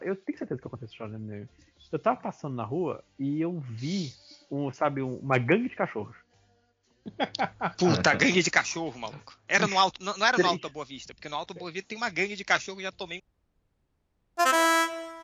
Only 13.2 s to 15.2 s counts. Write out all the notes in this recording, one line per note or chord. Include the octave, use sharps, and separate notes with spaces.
F4
C4
E4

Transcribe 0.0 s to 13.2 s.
Eu tenho certeza que eu contei essa história, né? Eu tava passando na rua e eu vi, um, sabe, um- uma gangue de cachorros. Puta, gangue de cachorro, maluco. Era no alto, não, não era no. Alto Boa Vista, porque no Alto Boa Vista tem uma gangue de cachorro, já tomei